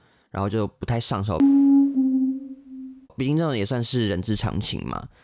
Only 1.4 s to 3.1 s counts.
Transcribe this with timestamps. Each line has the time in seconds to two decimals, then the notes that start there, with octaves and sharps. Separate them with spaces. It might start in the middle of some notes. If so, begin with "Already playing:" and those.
Already playing: C#4
1.95 C4